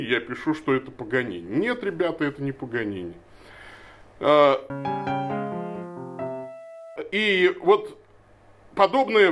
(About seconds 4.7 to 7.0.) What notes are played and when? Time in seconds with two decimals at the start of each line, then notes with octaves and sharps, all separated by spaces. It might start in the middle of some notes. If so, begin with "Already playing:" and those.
Already playing: C#3
4.85 G3 G#5
5.07 C#3 G5
5.30 G#3 F5
5.52 F3
5.75 F3
5.96 C3
6.19 C3 E5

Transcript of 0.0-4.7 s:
я пишу, что это Паганини. Нет, ребята, это не Паганини. Э,